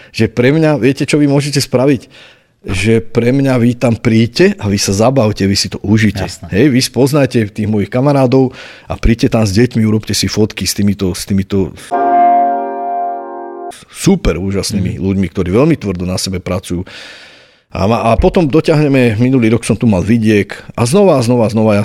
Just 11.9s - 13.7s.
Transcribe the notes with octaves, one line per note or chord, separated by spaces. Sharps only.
A#3 C#4 F4 G4